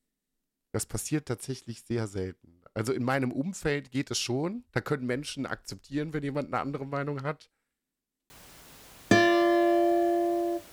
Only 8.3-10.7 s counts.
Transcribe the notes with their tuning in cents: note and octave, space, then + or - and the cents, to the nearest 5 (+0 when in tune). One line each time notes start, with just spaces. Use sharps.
F4 -25 D5 +0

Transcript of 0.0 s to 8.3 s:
Das passiert tatsächlich sehr selten. Also in meinem Umfeld geht es schon. Da können Menschen akzeptieren, wenn jemand eine andere Meinung hat.